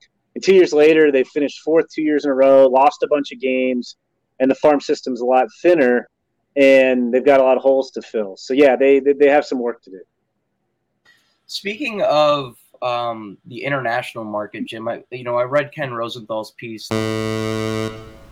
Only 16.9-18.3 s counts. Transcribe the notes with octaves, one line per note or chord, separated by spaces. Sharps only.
A2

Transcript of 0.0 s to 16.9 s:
And two years later, they finished fourth two years in a row, lost a bunch of games, and the farm system's a lot thinner, and they've got a lot of holes to fill. So yeah, they they, they have some work to do. Speaking of um, the international market, Jim, I, you know, I read Ken Rosenthal's piece